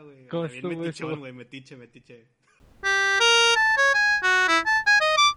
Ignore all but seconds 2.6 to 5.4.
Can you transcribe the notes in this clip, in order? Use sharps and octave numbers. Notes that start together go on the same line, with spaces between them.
G4
A#4
A5
C#5
G#5
F#4
E4
A5
G#5
D#5
D6